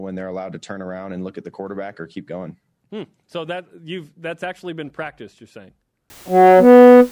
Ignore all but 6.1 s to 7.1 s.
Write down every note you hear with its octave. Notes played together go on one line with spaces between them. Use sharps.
F#3
B3